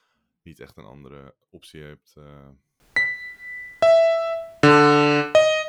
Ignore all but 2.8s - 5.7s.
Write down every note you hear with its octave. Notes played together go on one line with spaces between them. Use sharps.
B6
E5
D3
D#5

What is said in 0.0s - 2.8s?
niet echt een andere optie hebt eh,